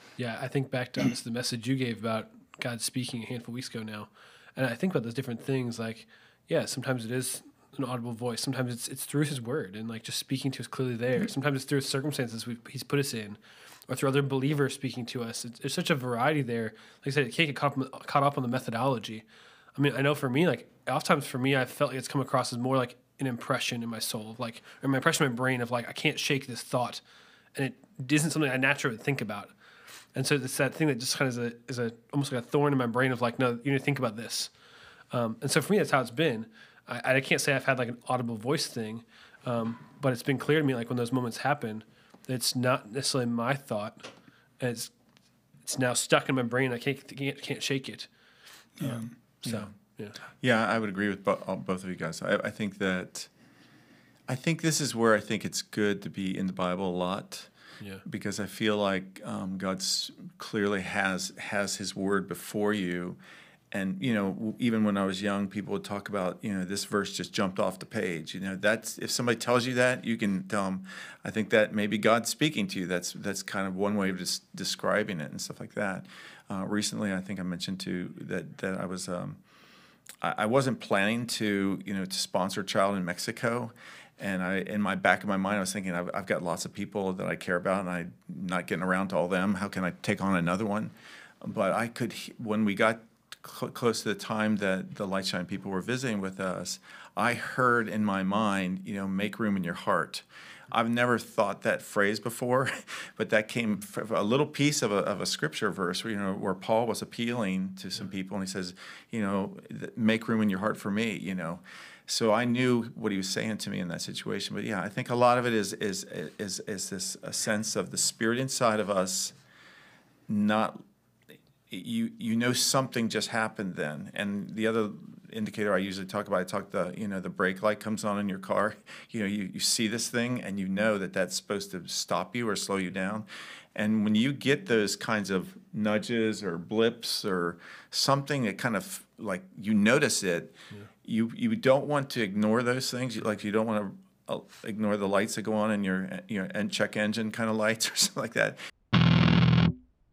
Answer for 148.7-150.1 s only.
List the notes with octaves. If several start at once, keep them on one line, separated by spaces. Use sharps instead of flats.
B1 E2